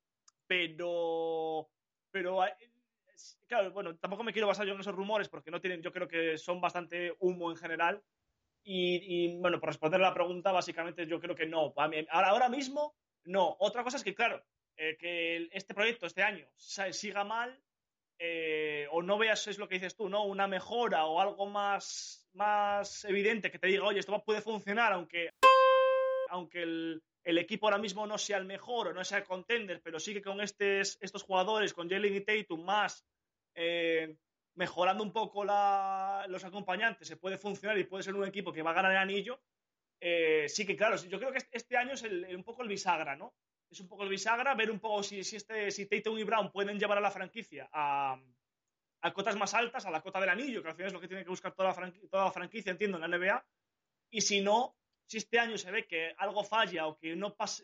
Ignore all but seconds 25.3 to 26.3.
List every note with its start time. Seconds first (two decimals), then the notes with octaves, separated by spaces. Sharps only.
25.43 C5